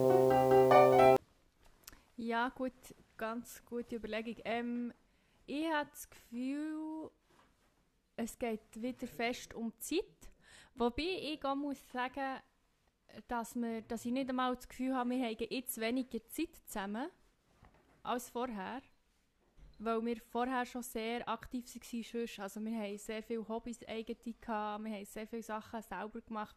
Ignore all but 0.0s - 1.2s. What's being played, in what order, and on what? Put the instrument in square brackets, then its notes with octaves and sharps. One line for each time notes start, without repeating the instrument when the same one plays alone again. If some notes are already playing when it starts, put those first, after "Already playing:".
Already playing: [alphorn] C3
[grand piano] F#4
G4
G4
D5 F#5
F#5
E5 G5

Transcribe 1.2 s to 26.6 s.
Ja, gut, ganz gute Überlegung. Ähm, ich habe das Gefühl, es geht wieder fest um die Zeit. Wobei ich auch muss sagen, dass, wir, dass ich nicht einmal das Gefühl habe, wir haben jetzt weniger Zeit zusammen als vorher. Weil wir vorher schon sehr aktiv waren. Also wir haben sehr viele Hobbys eigene gehabt, wir haben sehr viele Sachen selber gemacht,